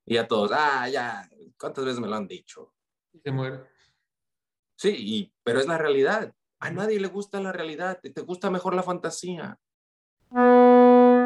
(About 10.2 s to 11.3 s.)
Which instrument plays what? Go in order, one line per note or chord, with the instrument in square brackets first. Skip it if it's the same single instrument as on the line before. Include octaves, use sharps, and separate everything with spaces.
[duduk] B3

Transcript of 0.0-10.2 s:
Y a todos, ah, ya, ¿cuántas veces me lo han dicho? Se muere. Sí, pero es la realidad. A nadie le gusta la realidad, te gusta mejor la fantasía.